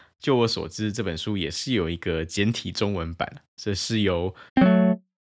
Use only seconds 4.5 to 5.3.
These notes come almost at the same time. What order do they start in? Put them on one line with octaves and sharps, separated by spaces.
C4 F#3 A3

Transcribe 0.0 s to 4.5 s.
就我所知，这本书也是有一个简体中文版，这是由